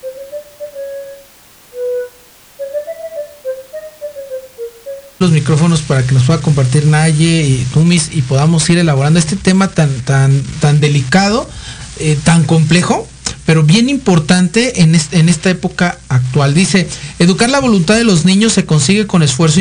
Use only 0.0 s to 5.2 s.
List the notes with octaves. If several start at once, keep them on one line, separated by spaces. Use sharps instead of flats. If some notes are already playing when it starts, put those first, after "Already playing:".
C5
C#5
D5
D5
C#5
B4
C#5
D5
E5
E5
D5
C5
D#5
D5
C#5
C5
A#4
C#5